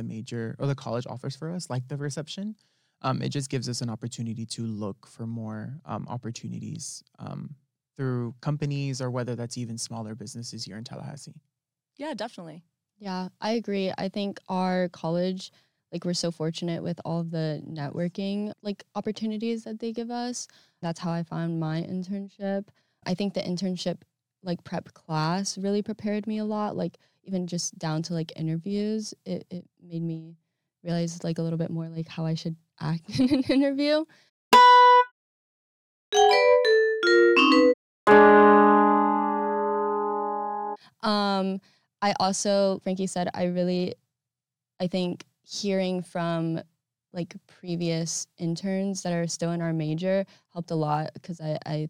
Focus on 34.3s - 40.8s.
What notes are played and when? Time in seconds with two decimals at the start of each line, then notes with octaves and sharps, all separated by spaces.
34.53 B4
36.12 G#4 F#5 G5
36.29 B4 D5 B5
36.65 A4
37.03 F4 A#4
37.37 C4 C#4 D#4
37.52 B4
38.07 G#3 D4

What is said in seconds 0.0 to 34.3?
major or the college offers for us, like the reception, um, it just gives us an opportunity to look for more um, opportunities um, through companies or whether that's even smaller businesses here in Tallahassee. Yeah, definitely. Yeah, I agree. I think our college, like we're so fortunate with all the networking like opportunities that they give us. That's how I found my internship. I think the internship like prep class really prepared me a lot. Like even just down to like interviews, it, it made me realize like a little bit more like how I should act in an interview.